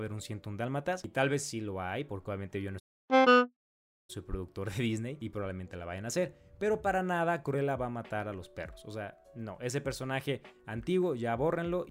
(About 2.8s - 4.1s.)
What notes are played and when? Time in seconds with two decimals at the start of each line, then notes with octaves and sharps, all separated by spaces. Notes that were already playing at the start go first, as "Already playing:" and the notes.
3.12 C4
3.26 B3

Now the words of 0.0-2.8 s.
haber un ciento un dálmatas y tal vez sí lo hay porque obviamente yo no